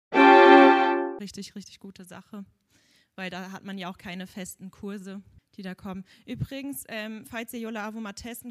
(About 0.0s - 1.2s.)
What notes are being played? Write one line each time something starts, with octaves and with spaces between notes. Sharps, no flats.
C#4 F4 G4 G5 A5